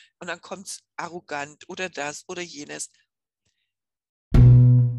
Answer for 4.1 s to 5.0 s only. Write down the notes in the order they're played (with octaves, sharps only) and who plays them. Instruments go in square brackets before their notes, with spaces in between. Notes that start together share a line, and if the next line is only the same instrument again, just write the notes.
[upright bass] B2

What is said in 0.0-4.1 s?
und dann kommt's arrogant oder das oder jenes.